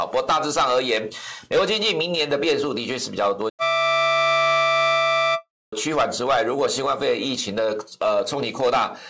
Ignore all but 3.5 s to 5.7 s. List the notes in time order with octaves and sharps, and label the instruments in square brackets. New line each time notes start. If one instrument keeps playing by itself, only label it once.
[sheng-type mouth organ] E5 D6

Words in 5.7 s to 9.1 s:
趋缓之外，如果新冠肺炎疫情的呃冲击扩大，